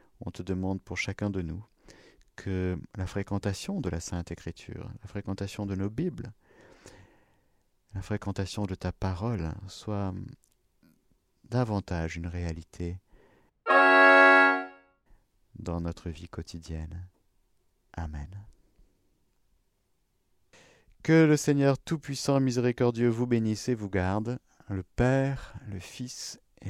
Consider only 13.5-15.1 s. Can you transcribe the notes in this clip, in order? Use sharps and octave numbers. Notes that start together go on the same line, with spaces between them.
C#4 F#4 A#4 C#5 E5